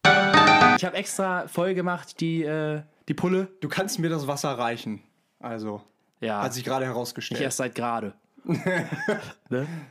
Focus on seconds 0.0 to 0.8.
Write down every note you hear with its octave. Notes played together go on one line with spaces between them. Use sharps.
G3 F#5
D#4 A5
G5
B3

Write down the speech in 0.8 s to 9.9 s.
Ich habe extra voll gemacht, die, äh, die Pulle. Du kannst mir das Wasser reichen. Also, ja. hat sich gerade herausgestellt. Ich erst seit gerade. ne?